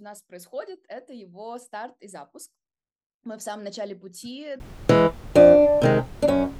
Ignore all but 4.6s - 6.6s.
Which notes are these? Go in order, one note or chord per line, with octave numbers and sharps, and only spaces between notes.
E3 G#3
F2 D4
C3 D#3 G#3
D4
F#2 C#4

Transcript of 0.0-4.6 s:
нас происходит, это его старт и запуск мы в самом начале пути,